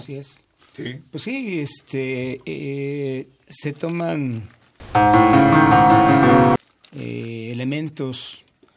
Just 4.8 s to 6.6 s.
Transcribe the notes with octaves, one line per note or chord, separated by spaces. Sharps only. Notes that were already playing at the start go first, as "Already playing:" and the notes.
G#2
A2
C#3
D#3
G#2
A2
C#3
B2
C#3